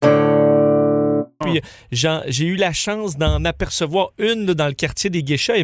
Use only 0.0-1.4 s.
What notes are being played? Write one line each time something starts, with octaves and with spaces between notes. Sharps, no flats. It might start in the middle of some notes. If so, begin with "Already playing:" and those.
D2 A2 D3